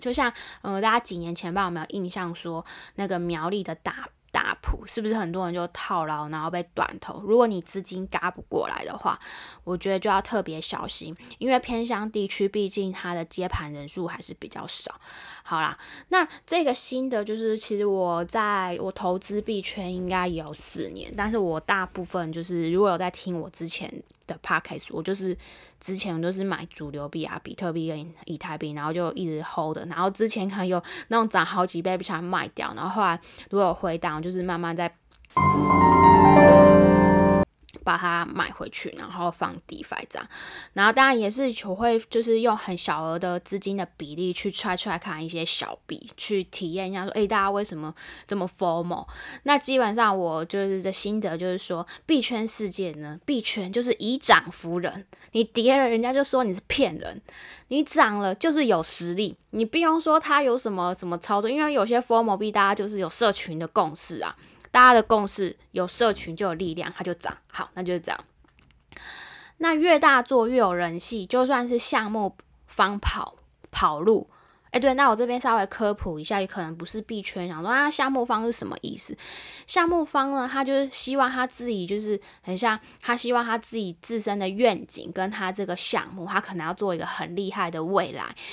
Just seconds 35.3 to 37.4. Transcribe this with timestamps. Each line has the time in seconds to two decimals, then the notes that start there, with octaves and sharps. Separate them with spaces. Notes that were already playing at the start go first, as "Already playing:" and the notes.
35.37 G1 C6
35.54 D3
35.70 F2 C6
35.81 A#5
35.86 G3
35.92 C6
36.03 G1 A#5
36.14 A5
36.19 D3
36.25 G5
36.36 F2 D5
36.47 C5
36.53 G3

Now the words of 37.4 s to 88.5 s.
把它买回去，然后放 DeFi 这样，然后当然也是我会就是用很小额的资金的比例去揣揣看一些小币，去体验一下说，诶，大家为什么 这么 formal？那基本上我就是的心得就是说，币圈世界呢，币圈就是以涨服人，你跌了人家就说你是骗人，你涨了就是有实力，你不用说它有什么什么操作，因为有些 formal 币大家就是有社群的共识啊。大家的共识有社群就有力量，它就涨好，那就是这样。那越大做越有人气，就算是项目方跑跑路。哎，对，那我这边稍微科普一下，也可能不是币圈，想说啊，项目方是什么意思？项目方呢，他就是希望他自己就是很像，他希望他自己自身的愿景跟他这个项目，他可能要做一个很厉害的未来，